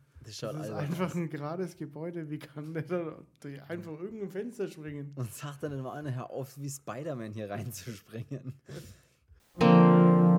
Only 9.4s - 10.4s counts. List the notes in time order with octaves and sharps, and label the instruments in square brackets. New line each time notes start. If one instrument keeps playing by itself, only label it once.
[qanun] D3 A#3 C4 [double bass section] F3